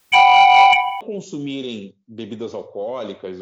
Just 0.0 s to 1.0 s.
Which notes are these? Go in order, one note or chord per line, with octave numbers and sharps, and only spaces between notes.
F#5 G5 B5